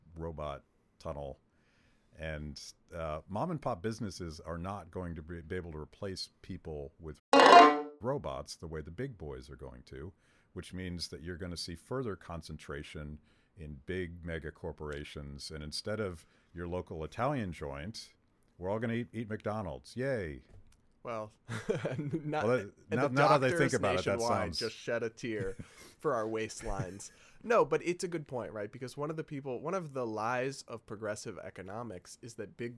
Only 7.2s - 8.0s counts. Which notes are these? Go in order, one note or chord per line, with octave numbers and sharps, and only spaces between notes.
C#4
F3
G3
F4
D3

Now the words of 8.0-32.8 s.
robots the way the big boys are going to which means that you're going to see further concentration in big mega corporations. And instead of your local Italian joint, we're all going to eat, eat McDonald's. Yay. Well, not, well that, now, now that I think about it, that sounds just shed a tear for our waistlines. no, but it's a good point, right? Because one of the people, one of the lies of progressive economics is that big